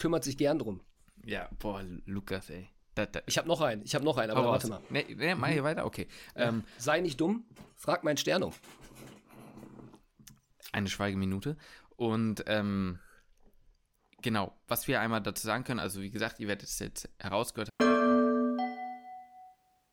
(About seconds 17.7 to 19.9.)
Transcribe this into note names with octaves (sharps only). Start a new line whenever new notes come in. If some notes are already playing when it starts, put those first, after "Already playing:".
B3 A4 D5 D6 G6
F#5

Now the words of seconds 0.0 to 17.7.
kümmert sich gern drum. Ja, boah, Lukas, ey. Da, da. Ich habe noch einen, ich habe noch einen, aber oh, warte mal. Nee, nee, mach hier weiter, okay. Ähm, Sei nicht dumm, frag mein Sternum eine Schweigeminute. Und ähm, genau, was wir einmal dazu sagen können, also wie gesagt, ihr werdet es jetzt herausgehört